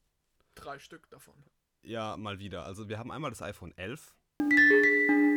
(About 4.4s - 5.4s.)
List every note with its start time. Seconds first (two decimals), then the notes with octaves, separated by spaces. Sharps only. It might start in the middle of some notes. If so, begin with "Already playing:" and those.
Already playing: D4
4.51 B6
4.57 A6
4.70 G#4
4.83 B6
5.09 D4